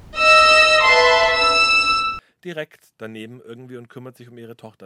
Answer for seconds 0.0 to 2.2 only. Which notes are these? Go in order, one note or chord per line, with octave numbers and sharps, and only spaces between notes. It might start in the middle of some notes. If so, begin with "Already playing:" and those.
D#5 E6
B4 E5 A5 C6
E6